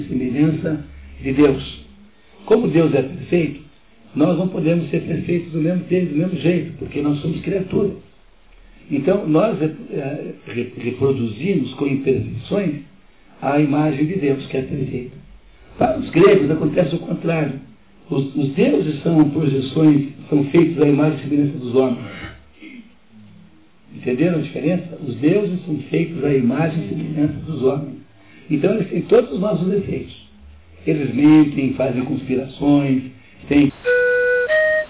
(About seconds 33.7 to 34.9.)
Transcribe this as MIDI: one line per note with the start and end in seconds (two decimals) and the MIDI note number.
33.85 34.47 71
34.48 34.80 75